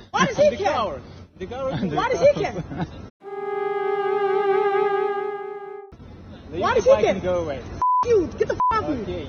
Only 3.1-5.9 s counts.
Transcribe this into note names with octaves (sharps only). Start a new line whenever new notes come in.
G4 G#4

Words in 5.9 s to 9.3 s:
Why does he bike care? go away. F- you, get the f- out of here.